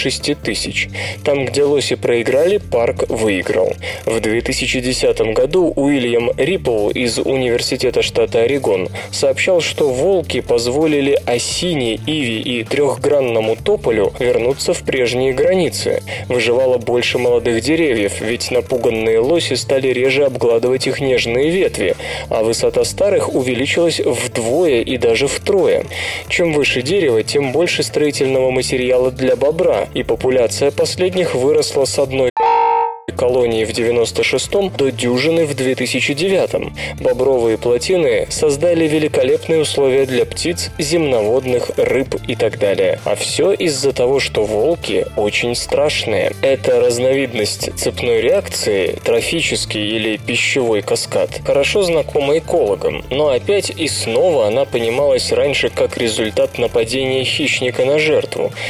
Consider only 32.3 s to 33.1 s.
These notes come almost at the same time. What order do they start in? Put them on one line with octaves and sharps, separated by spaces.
A5 A#4 G5 A#5